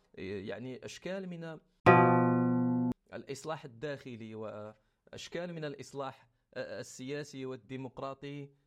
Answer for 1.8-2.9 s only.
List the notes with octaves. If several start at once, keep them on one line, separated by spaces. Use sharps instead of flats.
B2 F3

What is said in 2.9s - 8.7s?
الإصلاح الداخلي وأشكال من الإصلاح آه، السياسي والديمقراطي